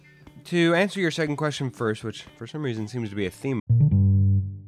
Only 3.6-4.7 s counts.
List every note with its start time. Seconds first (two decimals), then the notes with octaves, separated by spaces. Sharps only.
3.69 A#2
3.80 D3
3.91 G2